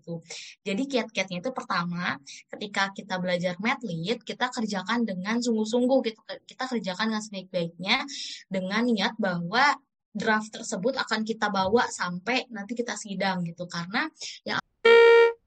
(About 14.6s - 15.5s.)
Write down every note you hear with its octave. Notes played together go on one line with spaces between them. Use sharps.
A#4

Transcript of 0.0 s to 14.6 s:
itu. Jadi kiat-kiatnya itu pertama, ketika kita belajar medlit, kita kerjakan dengan sungguh-sungguh, kita, kita kerjakan dengan sebaik-baiknya, dengan niat bahwa draft tersebut akan kita bawa sampai nanti kita sidang gitu. Karena yang